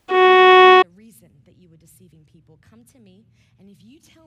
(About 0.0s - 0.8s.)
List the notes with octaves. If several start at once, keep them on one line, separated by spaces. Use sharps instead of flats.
F#4